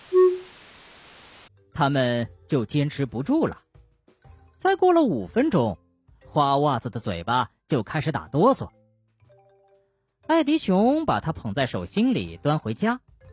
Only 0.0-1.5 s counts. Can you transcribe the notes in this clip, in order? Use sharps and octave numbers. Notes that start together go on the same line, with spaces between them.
F#4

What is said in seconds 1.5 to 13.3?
他们。就坚持不住了。再过了五分钟，花袜子的嘴巴就开始打哆嗦。艾迪熊把它捧在手心里端回家，